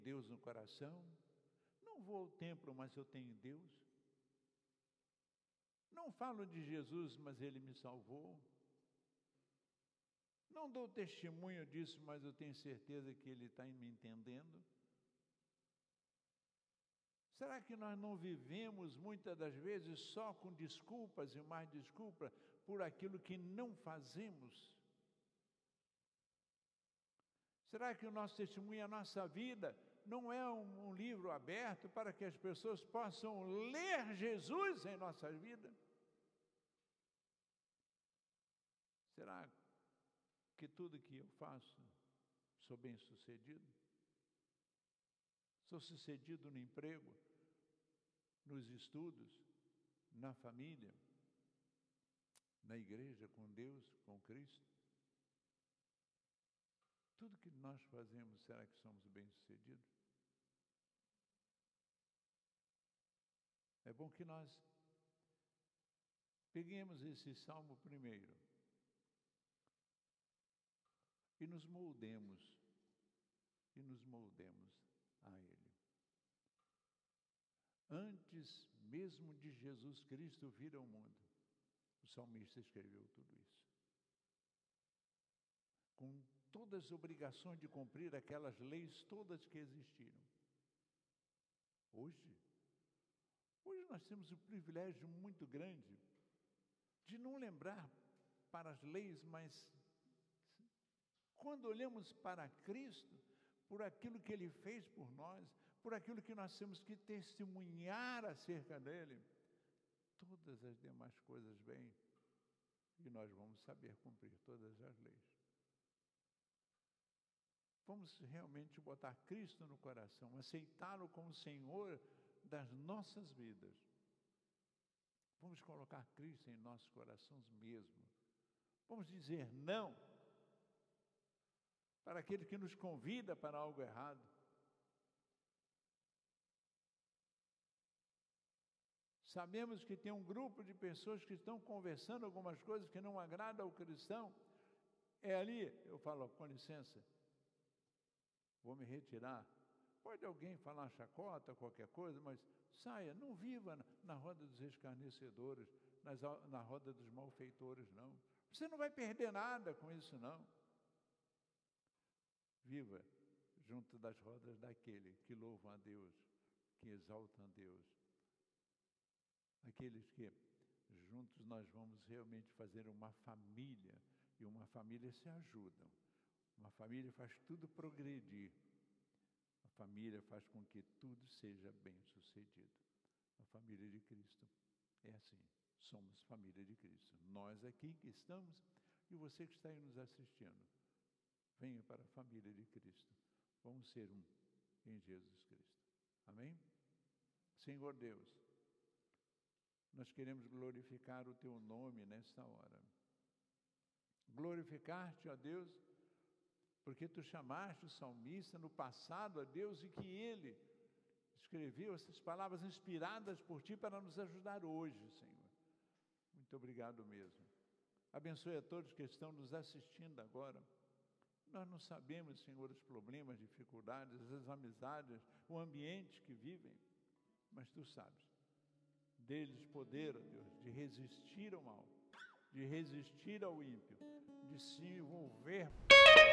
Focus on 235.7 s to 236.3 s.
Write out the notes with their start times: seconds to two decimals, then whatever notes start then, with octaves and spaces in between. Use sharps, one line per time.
235.91 C#5
236.06 D#5
236.17 D#5